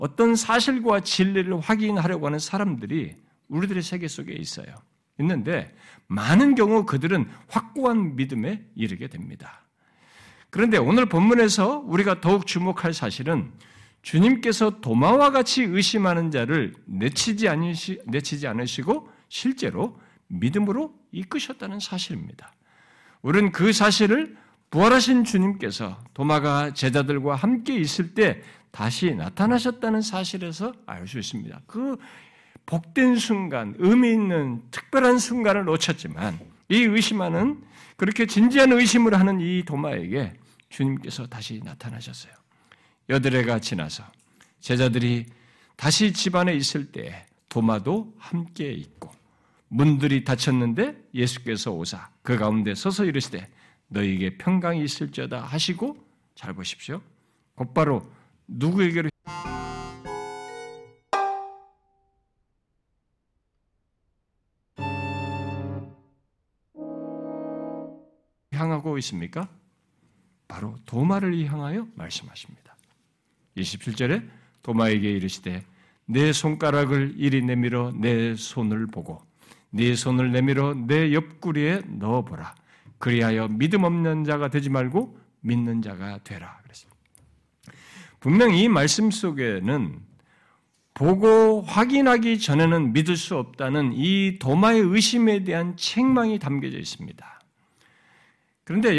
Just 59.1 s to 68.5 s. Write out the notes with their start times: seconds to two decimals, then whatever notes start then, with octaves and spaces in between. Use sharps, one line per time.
59.27 D#3 F3 A5 C6
59.45 D#1 A#2 D#3 F3 C4 G4 F#5 F#6
60.05 D#3 E4 G#4 C5 F#5 G#5 A5 B5
60.48 A#4
61.13 G4 G5 G#5
64.78 G2 C#3 A5
66.77 E3 A#3 C#4 D#4